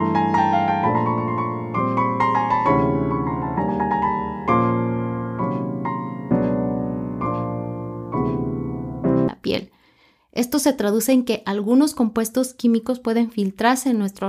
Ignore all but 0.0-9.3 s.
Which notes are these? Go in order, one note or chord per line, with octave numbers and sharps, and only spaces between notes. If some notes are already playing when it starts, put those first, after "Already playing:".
Already playing: G2 E3 A3 A#5 C6
G#5 A#5
A#5
G5 A5
F5 G5
G5 A5
A#2 F3 A3 D4 A5 B5
A#5 C6
B5 C#6
C#6
C6
B5 C#6
A#2 G3 C4 C6 D6
B5 C#6
A#5 C6
G#5 A#5
A5 B5
D2 C3 E3 G#3 C#4 B5 C#6
B5 C#6
A#5 C6
A5 B5
D#2 D3 G3 A#3 D4 G#5 A#5
G#5 A#5
G#5 A#5
G#5 A#5
A5 B5
A#2 F3 A#3 C#4 C6 D6
C3 D#3 F#3 A#3 C#4 B5 C#6
A#5 C6
C#2 B2 F#3 B3 D4
A#2 F3 A#3 D4 C6 D6
D2 C3 E3 G#3 B3 B5 C#6
C3 E3 G3 C4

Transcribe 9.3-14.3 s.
la piel. Esto se traduce en que algunos compuestos químicos pueden filtrarse en nuestro